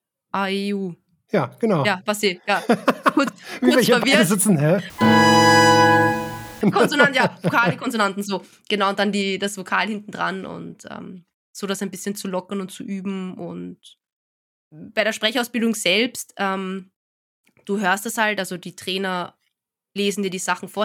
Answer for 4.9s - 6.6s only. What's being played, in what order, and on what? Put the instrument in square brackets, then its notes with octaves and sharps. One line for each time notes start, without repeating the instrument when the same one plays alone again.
[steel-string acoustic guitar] A2 D#3 [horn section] B4 G#5 [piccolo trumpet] B5